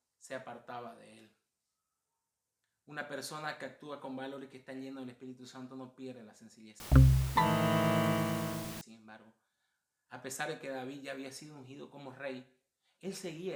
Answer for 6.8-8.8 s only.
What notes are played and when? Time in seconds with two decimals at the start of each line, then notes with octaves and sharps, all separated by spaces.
6.92 C2 C3
7.37 A2 D#3 E3 A5 B5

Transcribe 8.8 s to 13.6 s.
sin embargo. A pesar de que David ya había sido ungido como rey, él seguía